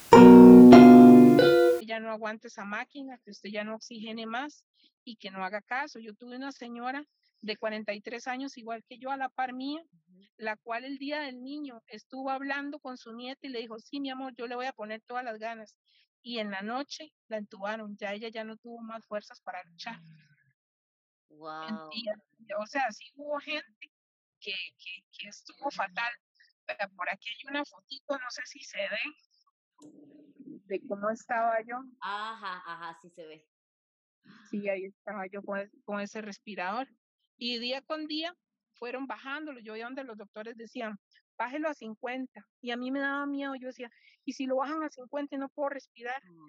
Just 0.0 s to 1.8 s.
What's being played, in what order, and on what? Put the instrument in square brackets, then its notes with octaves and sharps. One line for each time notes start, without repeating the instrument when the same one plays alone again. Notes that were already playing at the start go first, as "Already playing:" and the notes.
[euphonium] B2 [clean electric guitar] F#3 A#4
[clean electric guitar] D3 F4 F5
F4 B4